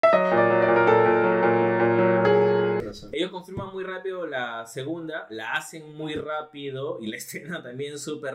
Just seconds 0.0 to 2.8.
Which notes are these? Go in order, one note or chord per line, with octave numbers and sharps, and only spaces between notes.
E5
F#3 D#5
A#2
D5
F#3
D5
A#2
A#4
A#2 A4
A#2
F#3
A#2
F#3
A#2
F#3
A#2
G#4